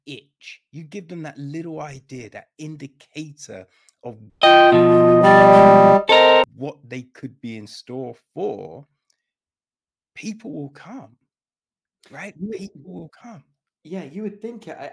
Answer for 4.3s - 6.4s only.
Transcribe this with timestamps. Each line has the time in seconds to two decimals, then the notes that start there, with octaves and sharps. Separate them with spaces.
4.43 F4 D#5 G5
4.72 B2 F3 D#5
5.23 G3 D5
5.54 G#3
6.09 C4 A4 A#4 D#5